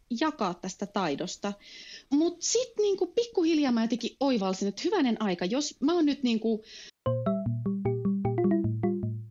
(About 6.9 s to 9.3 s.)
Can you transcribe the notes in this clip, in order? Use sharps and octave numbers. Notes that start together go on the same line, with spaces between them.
A#2 C5
G3 E5
A#2
G3
A#2 G4
G3
A#2 G4
F4
G3
E4
A2
G3 F4
A2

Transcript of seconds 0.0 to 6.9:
jakaa tästä taidosta. Mutta sitten niinku pikkuhiljaa mä jotenkin oivalsin, että hyvänen aika, jos mä oon nyt niinku